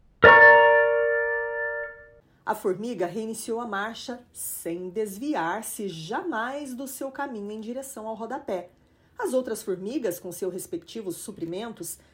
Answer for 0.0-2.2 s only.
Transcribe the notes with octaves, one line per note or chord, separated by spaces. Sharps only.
A#4 D5 A#5 C#6